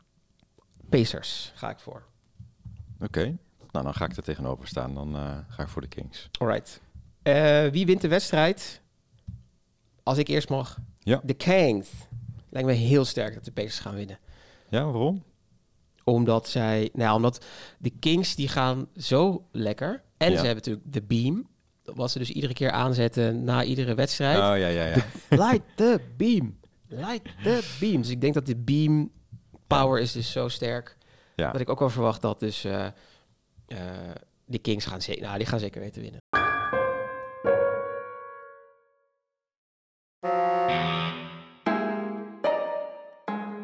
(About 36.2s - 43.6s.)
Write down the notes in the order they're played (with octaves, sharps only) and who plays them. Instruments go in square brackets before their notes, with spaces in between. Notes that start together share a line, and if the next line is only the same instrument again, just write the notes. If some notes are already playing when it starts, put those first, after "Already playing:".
[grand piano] D6 G#6 D7
C5
A#4 B4 C#5
[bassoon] F3 [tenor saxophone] F#3
[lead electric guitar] E2
[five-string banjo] G#3 A#3 E4 G4 G#4
D5 D#5 A#5
G#3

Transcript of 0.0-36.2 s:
Pacers ga ik voor. Oké. Nou, dan ga ik er tegenover staan. Dan eh, ga ik voor de Kings. Alright. Wie wint de wedstrijd? Als ik eerst mag. Ja. De Kings. Lijkt me heel sterk dat de Pacers gaan winnen. Ja, waarom? Omdat zij, nou, omdat de Kings die gaan zo lekker. En Ja. ze hebben natuurlijk de beam. Wat ze dus iedere keer aanzetten na iedere wedstrijd. Oh, ja, ja, ja. Light the beam. Light the beam. Dus ik denk dat de beam power is dus zo sterk. ja. Dat ik ook wel verwacht dat dus eh eh, de Kings gaan zeker, nou, die gaan zeker weten winnen.